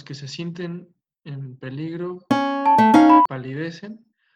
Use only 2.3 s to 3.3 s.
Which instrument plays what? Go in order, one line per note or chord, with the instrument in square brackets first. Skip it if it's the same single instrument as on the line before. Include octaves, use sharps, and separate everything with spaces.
[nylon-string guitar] C#4
[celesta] A5
[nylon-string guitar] A3
C#4 D#4 F5
[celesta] B5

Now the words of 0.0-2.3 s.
que se sienten en peligro